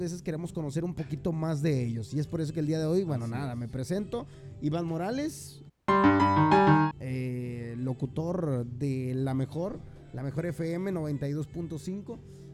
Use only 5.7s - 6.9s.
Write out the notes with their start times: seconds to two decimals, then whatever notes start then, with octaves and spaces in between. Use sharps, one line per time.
5.88 G3 C6
6.04 G2
6.20 G2 B5
6.36 D#3
6.51 G3 G#5
6.67 D#3